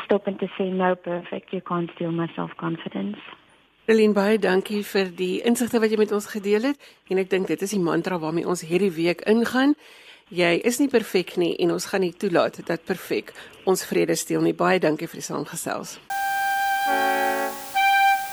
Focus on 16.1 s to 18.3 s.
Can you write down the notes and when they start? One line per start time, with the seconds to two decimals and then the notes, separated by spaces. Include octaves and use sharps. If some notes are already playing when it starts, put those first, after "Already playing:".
Already playing: G5
16.87 A3 C#4 F#4
17.75 G5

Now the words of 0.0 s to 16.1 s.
stop en te sê no perfect. You can't steal my self confidence Elin baie dankie vir die insigte wat jy met ons gedeel het en ek dink dit is die mantra waarmee ons hierdie week ingaan jy is nie perfek nie en ons gaan nie toelaat dat perfek ons vrede steel nie. Baie dankie vir die saamgesels.